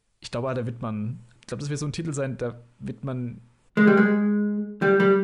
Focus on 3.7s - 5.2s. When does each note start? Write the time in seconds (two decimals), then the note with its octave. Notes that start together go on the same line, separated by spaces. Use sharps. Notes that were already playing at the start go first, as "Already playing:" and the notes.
3.77 G#3
3.87 G3
3.97 G#3
4.82 G3
5.00 G3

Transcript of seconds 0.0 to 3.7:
Ich glaube, da wird man, ich glaube, das wird so ein Titel sein, da wird man